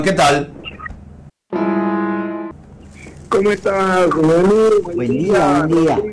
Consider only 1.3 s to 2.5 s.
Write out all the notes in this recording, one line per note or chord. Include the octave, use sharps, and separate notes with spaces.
D1 F3 G3 G#3 E4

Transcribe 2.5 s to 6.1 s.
¿Cómo está, Buen, buen día, buen día.